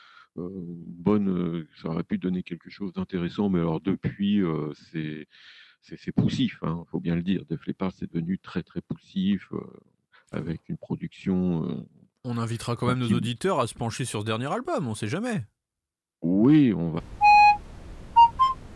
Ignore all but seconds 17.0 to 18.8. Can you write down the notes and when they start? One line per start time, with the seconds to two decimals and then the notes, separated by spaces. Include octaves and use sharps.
17.22 G#5
18.16 A#5
18.40 C6